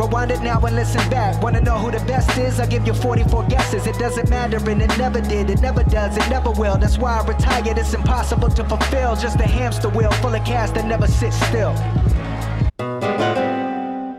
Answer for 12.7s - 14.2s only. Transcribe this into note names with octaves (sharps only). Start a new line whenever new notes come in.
B2
D3 G3 G#3 B3
A2 D3 F4 D#5 E5 F#5
G3 B3 C4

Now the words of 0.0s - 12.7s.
Rewind it now and listen back. Wanna know who the best is? I'll give you 44 guesses. It doesn't matter and it never did. It never does, it never will. That's why I retired. It's impossible to fulfill. Just a hamster wheel full of cash that never sits still.